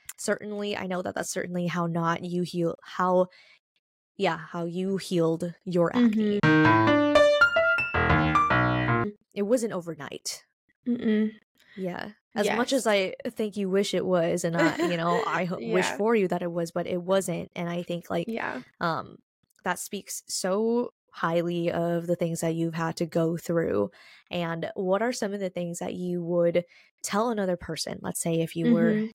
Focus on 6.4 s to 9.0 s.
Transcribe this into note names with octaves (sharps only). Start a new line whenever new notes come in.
D#3
A2
D4
D5
F6
E5
E7
E1
D#2
D6
B1
A#2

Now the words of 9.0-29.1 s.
Mhm. It wasn't overnight. Mm-mm. Yeah. As much as I think you wish it was, and I, you know, I ho- wish for you that it was, but it wasn't. And I think like, Yeah. um, that speaks so highly of the things that you've had to go through. And what are some of the things that you would tell another person? Let's say if you were Mhm.